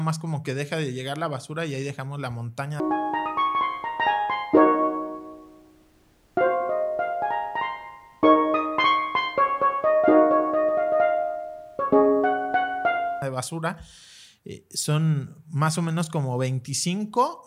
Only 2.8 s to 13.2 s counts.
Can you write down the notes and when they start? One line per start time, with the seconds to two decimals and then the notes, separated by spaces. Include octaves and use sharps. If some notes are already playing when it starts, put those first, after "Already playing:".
Already playing: D#4 F#4 C#5
2.91 G#5
3.14 A#5
3.26 D#6
3.37 C#6
3.55 C#6
3.61 C6
3.84 A#5
4.00 A#5
4.07 G#5
4.30 C6
4.53 D#4 F#4 A#4 C#5
6.37 F#4 C5 F5
6.69 D#5
6.99 F5
7.22 G#5
7.31 A#5
7.55 A#5
7.61 C6
8.23 D#4 A#4 C#5 C#6
8.54 D#6
8.78 C6
8.84 C#6
9.15 C6
9.38 C#5
9.61 C#5
9.84 D#5
10.04 F5
10.08 D#4 F#4 A#4 C#5 D#5
10.31 C#5
10.54 D#5
10.69 D#5
10.77 F5
10.92 D#5
11.00 F5
11.79 C#5
11.92 C#4 G#4 C#5 D#5
12.24 F#5
12.54 F#5
12.85 F5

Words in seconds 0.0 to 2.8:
más como que deja de llegar la basura y ahí dejamos la montaña